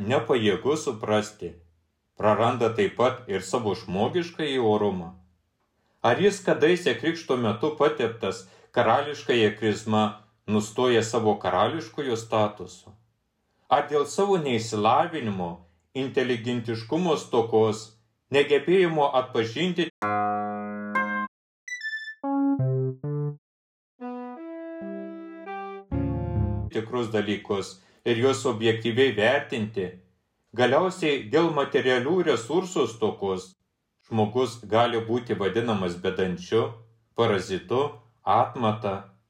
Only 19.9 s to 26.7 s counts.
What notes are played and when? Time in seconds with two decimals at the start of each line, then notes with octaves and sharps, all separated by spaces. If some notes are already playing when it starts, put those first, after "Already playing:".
20.02 G#2
20.95 C5
21.68 B6
21.81 A6
22.23 C#4
22.59 C3
23.04 D3
24.00 B3
24.37 E4
24.81 G3
25.47 G4
25.92 D#2 A2 C#3 F3 C#4
26.35 D2 G#2